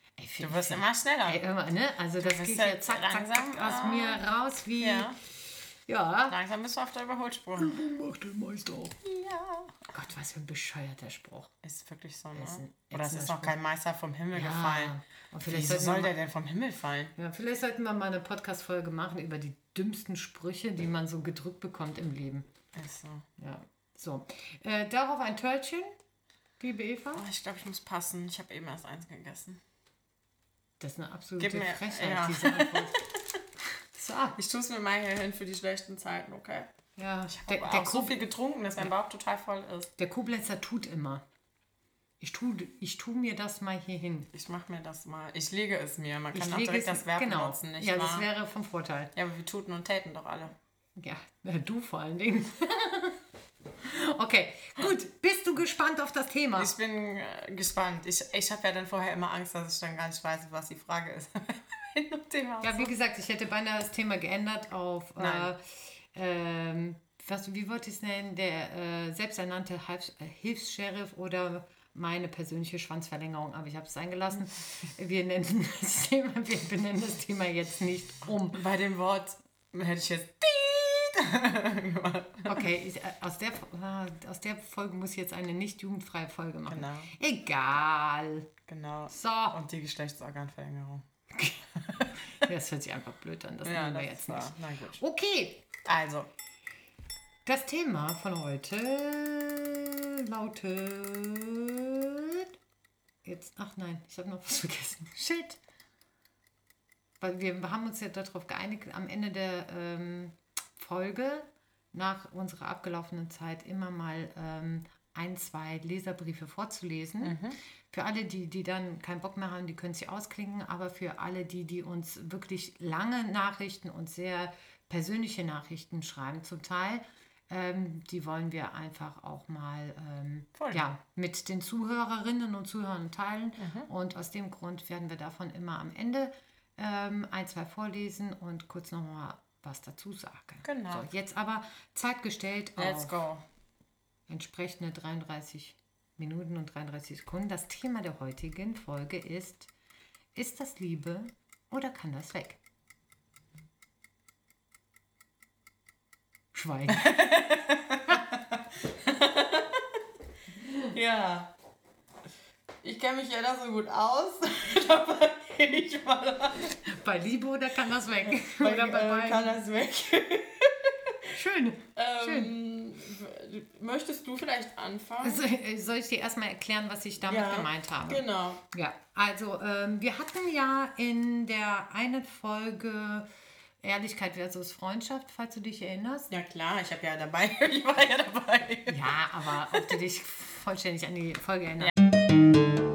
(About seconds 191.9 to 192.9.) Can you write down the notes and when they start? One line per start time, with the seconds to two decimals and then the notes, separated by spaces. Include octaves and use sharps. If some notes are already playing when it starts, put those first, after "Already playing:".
191.97 G3
192.13 D#5
192.29 D#3
192.54 D3
192.77 D2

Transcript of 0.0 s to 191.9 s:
Ey, Du wirst immer schneller. Ey, immer, ne? Also das geht jetzt zack, zack, zack aus äh, mir raus wie... Ja. Ja. Langsam bist du auf der Überholspur. Macht den Meister. Ja. Gott, was für ein bescheuerter Spruch. Ist wirklich so, ne? Ist ein Oder es ist noch kein Meister vom Himmel Ja. gefallen. Und vielleicht Wieso soll der denn vom Himmel fallen? Ja, vielleicht sollten wir mal eine Podcast-Folge machen über die dümmsten Sprüche, die man so gedrückt bekommt im Leben. Ist so. Ja. So. Äh, darauf ein Törtchen, liebe Eva. Oh, ich glaube, ich muss passen. Ich habe eben erst eins gegessen. Das ist eine absolute Gib mir- Frechheit, ja. diese Antwort. So. Ich tue es mir mal hier hin für die schlechten Zeiten, okay? Ja, Ich habe auch so viel getrunken, dass mein Bauch total voll ist. der Koblenzer tut immer. Ich tu, ich tu mir das mal hier hin. Ich mache mir das mal. Ich lege es mir. Man kann ich auch direkt das Verb genau. benutzen, nicht Ja, wahr? das wäre vom Vorteil. ja, aber wir tuten und täten doch alle. Ja, du vor allen Dingen. okay, gut. Bist du gespannt auf das Thema? Ich bin äh, gespannt. Ich, ich habe ja dann vorher immer Angst, dass ich dann gar nicht weiß, was die Frage ist. Du Thema Ja, wie gesagt, ich hätte beinahe das Thema geändert auf, äh, ähm, was, wie wollte ich es nennen, der äh, selbsternannte äh, Hilfs-Sheriff oder meine persönliche Schwanzverlängerung, aber ich habe es eingelassen. Wir nennen das Thema, wir benennen das Thema jetzt nicht um. Bei dem Wort hätte ich jetzt. Okay, ich, äh, aus, der, äh, aus der Folge muss ich jetzt eine nicht jugendfreie Folge machen. Genau. Egal. Genau. So. Und die Geschlechtsorganverlängerung. Das hört sich einfach blöd an, das Ja, nehmen wir jetzt war. nicht. Gut. Okay, Also, Das Thema von heute lautet. Jetzt, ach nein, ich habe noch was vergessen. Shit. Weil wir haben uns ja darauf geeinigt, am Ende der ähm, Folge, nach unserer abgelaufenen Zeit, immer mal ähm, ein, zwei Leserbriefe vorzulesen. Für alle, die, die dann keinen Bock mehr haben, die können sich ausklingen, aber für alle, die, die uns wirklich lange Nachrichten und sehr persönliche Nachrichten schreiben, zum Teil, ähm, die wollen wir einfach auch mal ähm, ja, mit den Zuhörerinnen und Zuhörern teilen. Und aus dem Grund werden wir davon immer am Ende ähm, ein, zwei vorlesen und kurz nochmal was dazu sagen. Genau. So, jetzt aber zeitgestellt let's auf go. Entsprechende 33 Minuten und 33 Sekunden. Das Thema der heutigen Folge ist, ist das Liebe oder kann das weg? Schweigen. Ja. Ich kenne mich ja da so gut aus. Dabei gehe ich mal bei Liebe oder kann das weg? oder bei äh, kann das weg. Schön. Schön. Ähm, w- möchtest du vielleicht anfangen? So, Soll ich dir erstmal erklären, was ich damit gemeint habe? Genau. Ja, also ähm, wir hatten ja in der einen Folge Ehrlichkeit versus Freundschaft, falls du dich erinnerst. Ja klar, ich habe ja dabei. Ich war ja dabei. Ja, aber ob du dich vollständig an die Folge erinnerst.